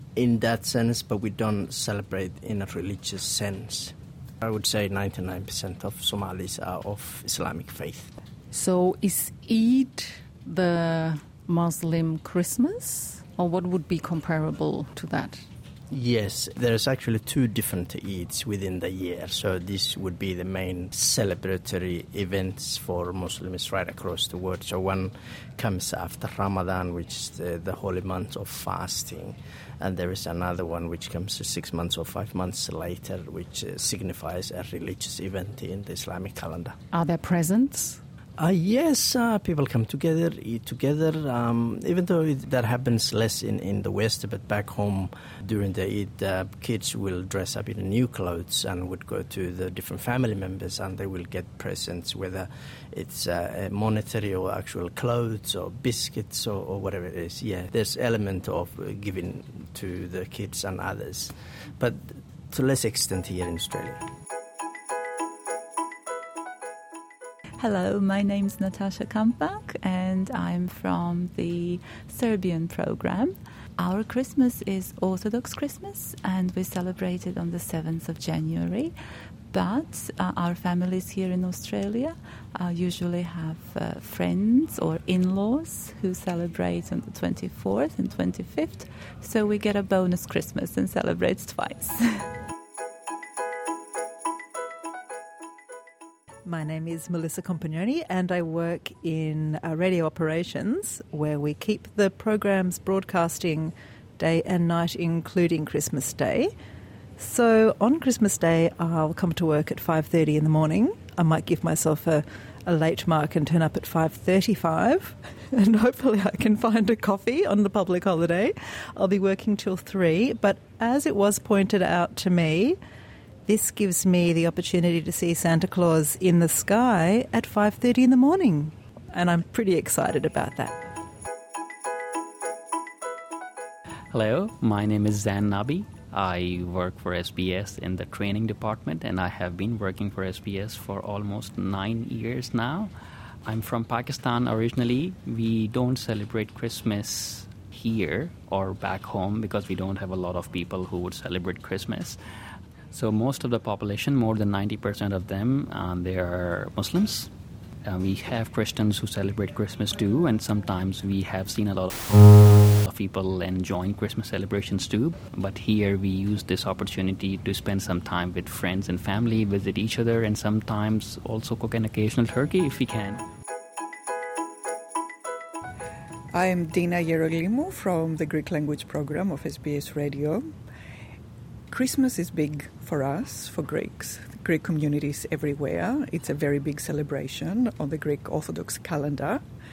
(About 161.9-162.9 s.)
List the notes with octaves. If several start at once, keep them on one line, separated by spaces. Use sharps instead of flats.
G#2